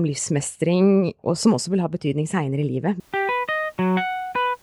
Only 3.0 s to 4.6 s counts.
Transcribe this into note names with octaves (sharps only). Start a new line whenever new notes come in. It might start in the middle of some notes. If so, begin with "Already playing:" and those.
G4
B4
D#5
F#3
F#5
B4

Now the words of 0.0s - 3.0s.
livsmestring, og som også vil ha betydning seinere i livet.